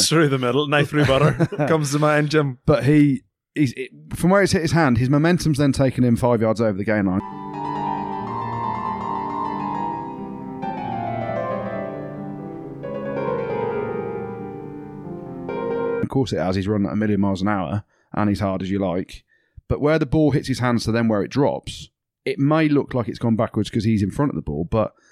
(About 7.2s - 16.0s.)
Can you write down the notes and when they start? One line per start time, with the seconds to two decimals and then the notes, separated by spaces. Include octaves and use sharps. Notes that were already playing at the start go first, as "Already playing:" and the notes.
Already playing: G3 A5 B5
7.31 D3
7.53 D3 G#5 A#5
7.64 A5 B5
7.75 G3 G#5 A#5
7.86 G5 A5
7.97 G3 G#5 A#5
8.12 A5 B5
8.20 A#2
8.27 A#5 C6
8.41 A#2 A5 B5
8.52 A#5 C6
8.63 G3 A5 B5
8.75 A#5 C6
8.85 G3 A5 B5
9.01 A#5 C6
9.08 D3
9.15 A5 B5
9.30 D3 A#5 C6
9.44 A5 B5
9.52 G3
9.60 G#5 A#5
9.74 E3 G#5 A#5
9.96 C3
10.18 G3
10.41 C3
10.62 F#3 G5 A5
10.77 F#5 G#5
10.85 A#2
10.92 F5 G5
11.02 F5
11.06 A#2 E5 F#5
11.21 D5 E5
11.29 F#3
11.36 C5 D5
11.51 G3 C#5 D#5
11.65 D5 E5
11.73 D3
11.94 D3
12.17 G3
12.39 E3
12.61 C#3
12.83 G#3 B4 C#5
12.94 B4 C#5
13.05 C#3 B4 C#5
13.16 A#4 C5
13.27 F#3 A4 B4
13.38 A4 B4
13.49 A#2 G#4 A#4
13.60 G4 A4
13.71 A#2 G#4 A#4
13.94 F#3
14.15 G3
14.38 D3
14.60 D3
14.82 G3
15.04 F3
15.26 C3
15.48 G#3 A#4 C5
15.70 C3 A#4 C5
15.86 B4